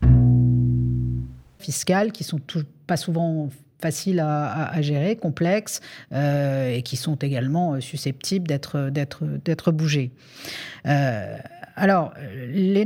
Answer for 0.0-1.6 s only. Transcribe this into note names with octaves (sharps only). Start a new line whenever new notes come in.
B1 E4